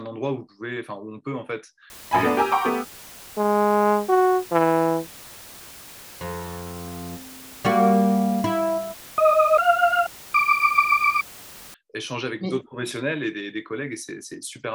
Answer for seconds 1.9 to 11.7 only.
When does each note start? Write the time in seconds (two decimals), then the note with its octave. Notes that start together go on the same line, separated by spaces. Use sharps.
2.11 A#1 F#2 G#5 B5
2.23 A3 B3 D4
2.37 G4 A#4 G#5 A#5 E6
2.52 F#5 G5 A#5 B5 C#6 D6
2.65 A3 B3 G4
3.38 G#3
4.09 F#4
4.52 E3
6.21 F2
7.65 G3 A#3 F#4
8.44 E4
9.18 D#5
9.58 F5
10.34 D6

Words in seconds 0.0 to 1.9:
endroit où vous pouvez, enfin, où on peut en fait